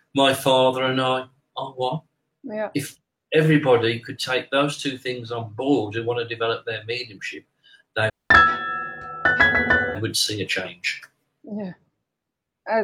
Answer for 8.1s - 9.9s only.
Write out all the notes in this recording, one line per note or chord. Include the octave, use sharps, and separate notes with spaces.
A6
E6 G#6
F#6 A6
G#6 B6
G#6 B6
F#6 A6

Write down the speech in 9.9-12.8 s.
would see a change. Yeah, I